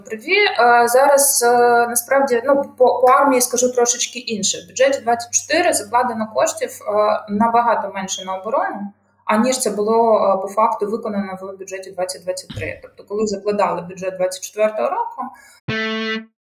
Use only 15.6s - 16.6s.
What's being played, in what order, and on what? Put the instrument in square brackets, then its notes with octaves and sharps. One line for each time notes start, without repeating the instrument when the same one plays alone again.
[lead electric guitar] A3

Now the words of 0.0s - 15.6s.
праві. Зараз насправді ну по, по армії скажу трошечки інше. В бюджеті 24 закладено коштів набагато менше на оборону аніж це було е, по факту виконано в бюджеті 2023. Тобто, коли закладали бюджет 2024 року,